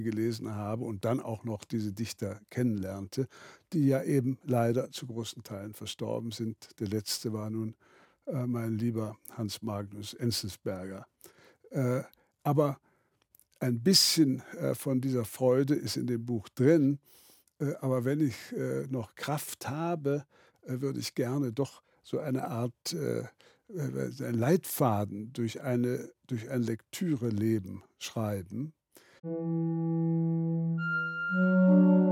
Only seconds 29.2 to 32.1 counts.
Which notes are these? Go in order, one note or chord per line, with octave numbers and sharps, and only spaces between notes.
E3
F6
F#3
D4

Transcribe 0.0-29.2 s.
gelesen habe und dann auch noch diese Dichter kennenlernte, die ja eben leider zu großen Teilen verstorben sind. Der letzte war nun mein lieber Hans Magnus Enzensberger. Aber ein bisschen äh, von dieser Freude ist in dem Buch drin. Äh, aber wenn ich äh, noch Kraft habe, äh, würde ich gerne doch so eine Art äh, äh, ein Leitfaden durch, eine, durch ein Lektüreleben schreiben,